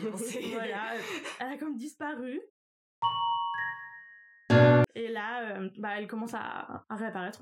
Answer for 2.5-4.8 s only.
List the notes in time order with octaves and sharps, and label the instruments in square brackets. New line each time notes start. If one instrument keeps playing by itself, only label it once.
[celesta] A#5 C#6 F#7
G#6 A#6
[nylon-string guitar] B2 D4 [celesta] F6 F#6 G#6